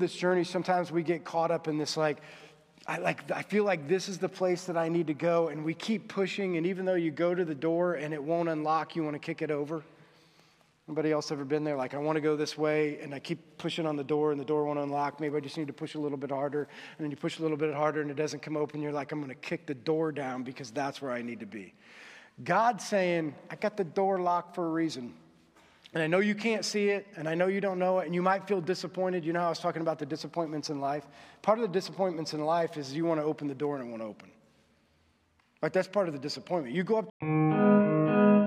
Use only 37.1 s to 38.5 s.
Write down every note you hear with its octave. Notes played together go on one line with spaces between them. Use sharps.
D#3
G#3 B3
D#3
G#3 B3